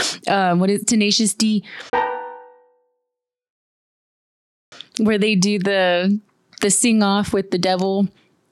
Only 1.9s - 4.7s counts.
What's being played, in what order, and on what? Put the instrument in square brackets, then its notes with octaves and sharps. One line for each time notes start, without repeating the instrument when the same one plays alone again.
[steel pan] B4 G5 A5 A#5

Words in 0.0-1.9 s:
um, what is Tenacious D,